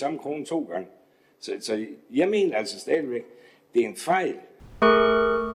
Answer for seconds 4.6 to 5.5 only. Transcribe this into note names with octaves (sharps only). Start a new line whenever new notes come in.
A3 G#4 A#4 C#6 F#6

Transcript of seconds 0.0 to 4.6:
samme krone to gange. Så, så jeg mener altså stadigvæk, det er en fejl,